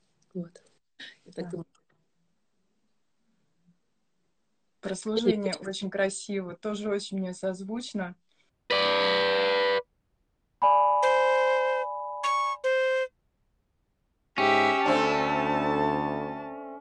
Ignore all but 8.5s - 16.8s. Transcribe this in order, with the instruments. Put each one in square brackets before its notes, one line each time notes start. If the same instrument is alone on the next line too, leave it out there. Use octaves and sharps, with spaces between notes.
[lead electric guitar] B4 D5
[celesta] D5 G#5 B5
[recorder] C5
C#6
C5
[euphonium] G#2 [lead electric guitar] C#4 [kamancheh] G4 E5
[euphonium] D2 [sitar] A3 C4 D4 [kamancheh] A5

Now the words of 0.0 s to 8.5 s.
Вот. Я так думаю. Прослужение очень красиво, тоже очень мне созвучно.